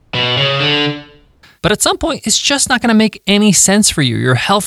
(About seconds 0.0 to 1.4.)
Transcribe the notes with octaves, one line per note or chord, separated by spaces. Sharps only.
B2
C#3
D3